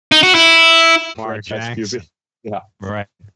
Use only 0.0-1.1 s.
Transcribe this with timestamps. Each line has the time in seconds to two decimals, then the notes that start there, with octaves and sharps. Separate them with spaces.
0.12 D#4
0.23 F#4
0.35 E4